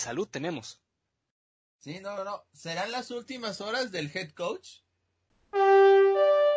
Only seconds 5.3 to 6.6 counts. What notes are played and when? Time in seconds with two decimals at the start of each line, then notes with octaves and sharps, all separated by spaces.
5.54 G4
6.15 D5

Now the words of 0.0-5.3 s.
salud tenemos. Sí, no, no, no. ¿Serán las últimas horas del head coach?